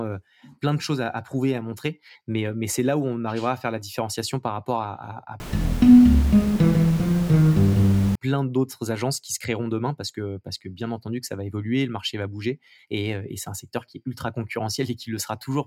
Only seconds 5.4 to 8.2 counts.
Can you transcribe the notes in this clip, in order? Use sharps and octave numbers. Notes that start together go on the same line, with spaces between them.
E1
B3
C#2
G#3
E3
E3
F3
D#3
G2
G2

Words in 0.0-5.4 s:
euh, plein de choses à, à, prouver, à montrer. Mais, euh, mais c'est là où on arrivera à faire la différenciation par rapport à